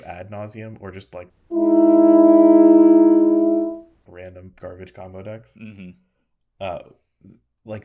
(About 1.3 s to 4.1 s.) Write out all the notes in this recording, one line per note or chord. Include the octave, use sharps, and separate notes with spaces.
G#3 D#4 E4